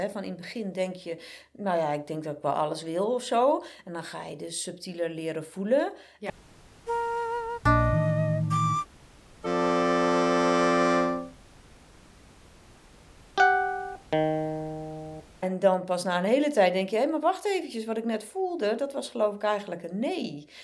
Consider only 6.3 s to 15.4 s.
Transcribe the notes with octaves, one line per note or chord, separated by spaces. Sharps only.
A#4
A#1 A#2 D4 D#5
A2 D#3 E3
D6
F3 C4 A4 D5
G4 F#5
D#3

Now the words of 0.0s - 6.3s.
Hè? Van in het begin denk je, nou ja, ik denk dat ik wel alles wil of zo. En dan ga je dus subtieler leren voelen. Ja.